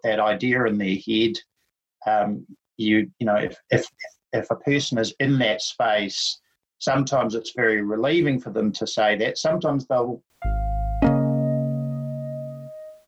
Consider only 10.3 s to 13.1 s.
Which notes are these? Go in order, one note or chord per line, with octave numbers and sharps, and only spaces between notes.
G#1 F5
C#3 A#3 C#4 D#5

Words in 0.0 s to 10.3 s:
that idea in their head. Um, you you know if, if if a person is in that space, sometimes it's very relieving for them to say that. Sometimes they'll